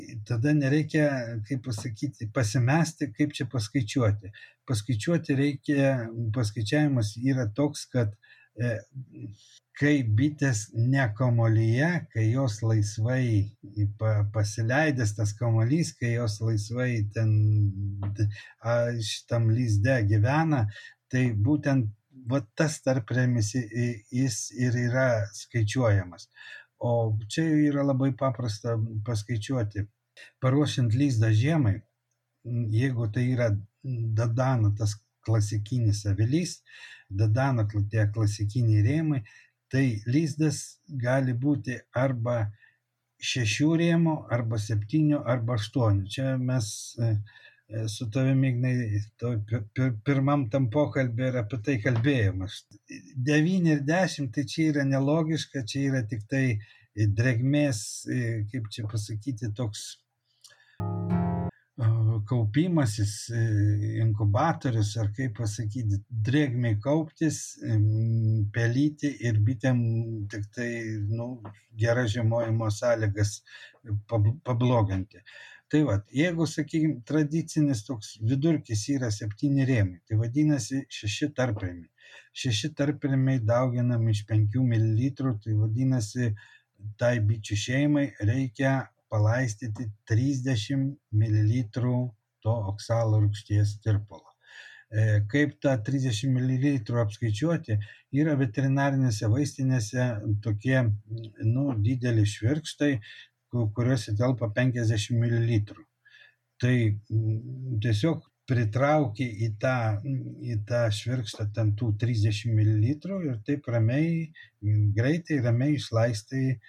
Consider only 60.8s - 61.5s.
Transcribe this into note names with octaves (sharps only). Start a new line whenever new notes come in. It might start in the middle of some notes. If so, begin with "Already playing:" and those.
Already playing: G#2 F3 D#5
F2 C3 F3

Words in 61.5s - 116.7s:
kaupimasis, e, inkubatorius ar kaip pasakyti, drėgmiai kauptis, pelyti ir bitėm tik tai nu, gerą žiemojimo sąlygas pabloginti. Tai va, jeigu, sakykime, tradicinis toks vidurkis yra septyni rėmai, tai vadinasi šeši tarprėmiai. Šeši tarprėmiai dauginami iš 5 ml, tai vadinasi, tai bičių šeimai reikia palaistyti 30 ml to oksalo rūgšties tirpalo. E, kaip tą 30 ml apskaičiuoti, yra veterinarinėse vaistinėse tokie nu, dideli švirkštai, kuriuose telpa 50 ml. Tai tiesiog pritrauki į tą, į tą švirkštą ten tų 30 ml ir taip ramiai, greitai, ramiai išlaistai